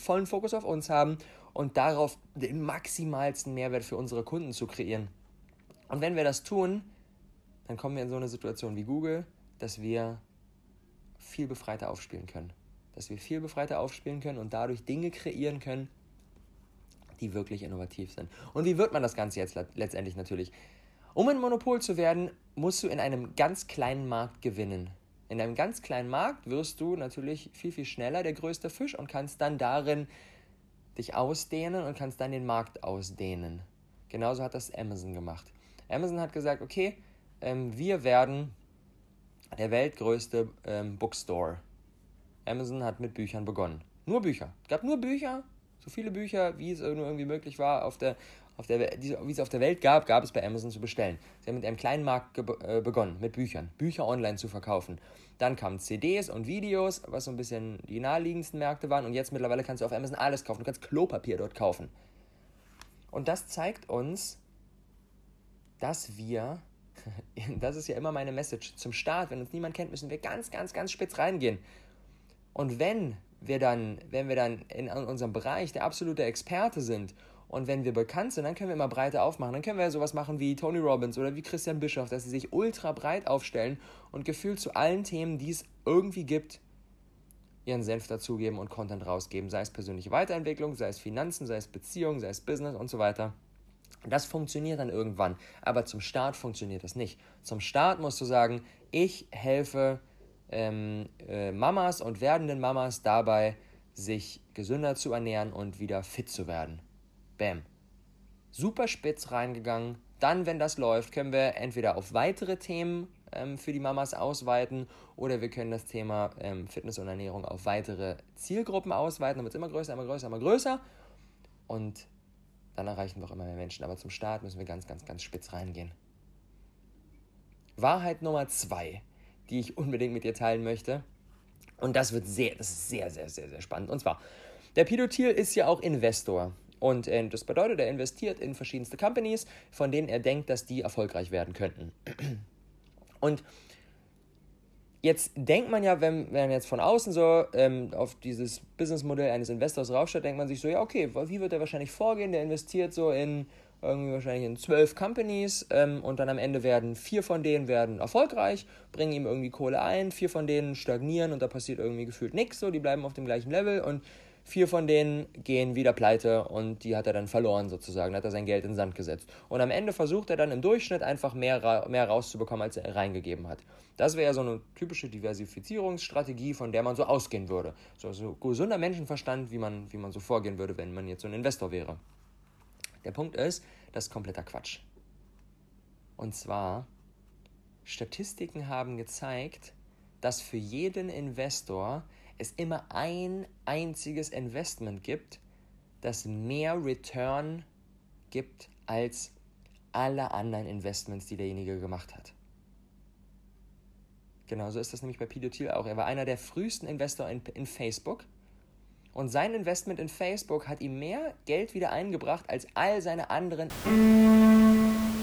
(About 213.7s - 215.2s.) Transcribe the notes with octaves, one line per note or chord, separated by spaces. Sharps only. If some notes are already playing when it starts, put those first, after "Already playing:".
A3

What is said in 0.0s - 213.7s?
vollen Fokus auf uns haben und darauf den maximalsten Mehrwert für unsere Kunden zu kreieren. Und wenn wir das tun, dann kommen wir in so eine Situation wie Google, dass wir viel befreiter aufspielen können. Dass wir viel befreiter aufspielen können und dadurch Dinge kreieren können, die wirklich innovativ sind. Und wie wird man das Ganze jetzt letztendlich natürlich? Um ein Monopol zu werden, musst du in einem ganz kleinen Markt gewinnen. In einem ganz kleinen Markt wirst du natürlich viel, viel schneller der größte Fisch und kannst dann darin dich ausdehnen und kannst dann den Markt ausdehnen. Genauso hat das Amazon gemacht. Amazon hat gesagt, okay, ähm, wir werden der weltgrößte ähm, Bookstore. Amazon hat mit Büchern begonnen. Nur Bücher. Es gab nur Bücher, so viele Bücher, wie es irgendwie möglich war, auf der, auf der, wie es auf der Welt gab, gab es bei Amazon zu bestellen. Sie haben mit einem kleinen Markt äh, begonnen, mit Büchern, Bücher online zu verkaufen. Dann kamen CDs und Videos, was so ein bisschen die naheliegendsten Märkte waren. Und jetzt mittlerweile kannst du auf Amazon alles kaufen. Du kannst Klopapier dort kaufen. Und das zeigt uns, dass wir, das ist ja immer meine Message, zum Start, wenn uns niemand kennt, müssen wir ganz, ganz, ganz spitz reingehen. Und wenn wir dann, wenn wir dann in unserem Bereich der absolute Experte sind und wenn wir bekannt sind, dann können wir immer breiter aufmachen. Dann können wir sowas machen wie Tony Robbins oder wie Christian Bischoff, dass sie sich ultra breit aufstellen und gefühlt zu allen Themen, die es irgendwie gibt, ihren Senf dazugeben und Content rausgeben. Sei es persönliche Weiterentwicklung, sei es Finanzen, sei es Beziehungen, sei es Business und so weiter. Das funktioniert dann irgendwann, aber zum Start funktioniert das nicht. Zum Start musst du sagen, ich helfe ähm, äh, Mamas und werdenden Mamas dabei, sich gesünder zu ernähren und wieder fit zu werden. Bam. Super spitz reingegangen. Dann, wenn das läuft, können wir entweder auf weitere Themen ähm, für die Mamas ausweiten oder wir können das Thema ähm, Fitness und Ernährung auf weitere Zielgruppen ausweiten. Dann wird es immer größer, immer größer, immer größer. Und dann erreichen wir auch immer mehr Menschen. Aber zum Start müssen wir ganz, ganz, ganz spitz reingehen. Wahrheit Nummer zwei, die ich unbedingt mit dir teilen möchte. Und das wird sehr, das ist sehr, sehr, sehr, sehr spannend. Und zwar, der Thiel ist ja auch Investor. Und äh, das bedeutet, er investiert in verschiedenste Companies, von denen er denkt, dass die erfolgreich werden könnten. Und Jetzt denkt man ja, wenn, wenn jetzt von außen so ähm, auf dieses Businessmodell eines Investors raufschaut, denkt man sich so, ja, okay, wie wird er wahrscheinlich vorgehen? Der investiert so in irgendwie wahrscheinlich in zwölf Companies ähm, und dann am Ende werden vier von denen werden erfolgreich, bringen ihm irgendwie Kohle ein, vier von denen stagnieren und da passiert irgendwie gefühlt nichts, so, die bleiben auf dem gleichen Level und Vier von denen gehen wieder pleite und die hat er dann verloren sozusagen, hat er sein Geld in den Sand gesetzt. Und am Ende versucht er dann im Durchschnitt einfach mehr, mehr rauszubekommen, als er reingegeben hat. Das wäre ja so eine typische Diversifizierungsstrategie, von der man so ausgehen würde. So, so gesunder Menschenverstand, wie man, wie man so vorgehen würde, wenn man jetzt so ein Investor wäre. Der Punkt ist, das ist kompletter Quatsch. Und zwar, Statistiken haben gezeigt, dass für jeden Investor es immer ein einziges Investment gibt, das mehr Return gibt als alle anderen Investments, die derjenige gemacht hat. Genauso ist das nämlich bei Thiel auch. Er war einer der frühesten Investoren in, in Facebook. Und sein Investment in Facebook hat ihm mehr Geld wieder eingebracht als all seine anderen